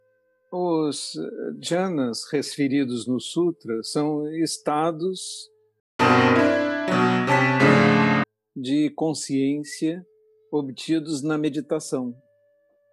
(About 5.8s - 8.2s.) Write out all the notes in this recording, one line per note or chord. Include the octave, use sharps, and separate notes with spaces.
G2 B2 C4 A#4 A5
D4 E4
B2 F#3
C3 C#4 A5 A6 B6
G#2 C#3 F3 A3 D4